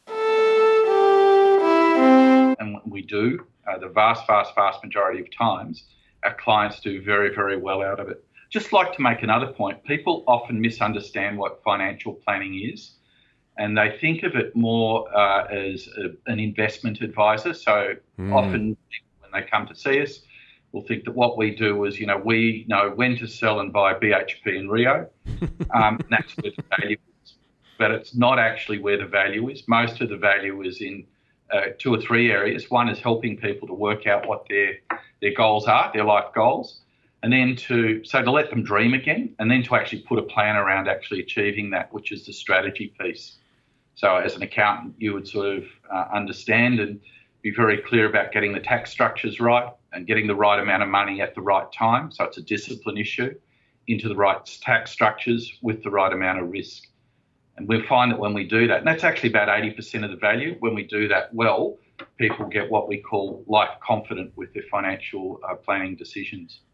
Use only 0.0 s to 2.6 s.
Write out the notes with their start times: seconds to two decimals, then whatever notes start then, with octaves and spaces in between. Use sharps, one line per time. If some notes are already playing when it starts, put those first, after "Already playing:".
0.12 A4
0.87 G4
1.62 E4
1.99 C4